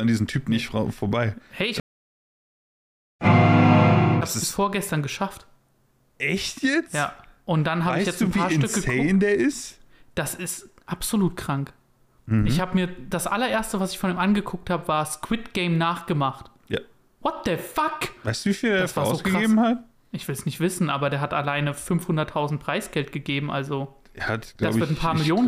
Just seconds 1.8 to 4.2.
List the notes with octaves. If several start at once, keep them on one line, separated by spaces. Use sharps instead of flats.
G#2 B2 D#3 F3